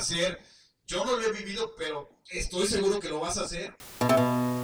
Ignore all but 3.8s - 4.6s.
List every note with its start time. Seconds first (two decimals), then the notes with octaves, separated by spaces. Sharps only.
4.01 B2
4.09 C3
4.17 B2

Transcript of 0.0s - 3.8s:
hacer. Yo no lo he vivido, pero estoy seguro que lo vas a hacer.